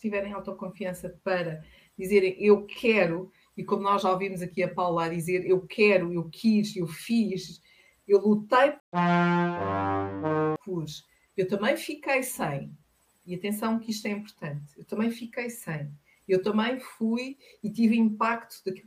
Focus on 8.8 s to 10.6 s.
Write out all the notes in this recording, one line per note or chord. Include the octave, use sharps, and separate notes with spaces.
F3
G2
D#3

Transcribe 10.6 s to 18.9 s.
por, eu também fiquei sem. E atenção que isto é importante. Eu também fiquei sem eu também fui e tive impacto daquilo